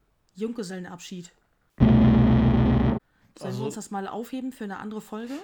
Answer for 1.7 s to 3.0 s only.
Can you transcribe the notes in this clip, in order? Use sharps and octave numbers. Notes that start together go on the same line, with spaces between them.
E1 C2 B2 A3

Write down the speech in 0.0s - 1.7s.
Junggesellenabschied.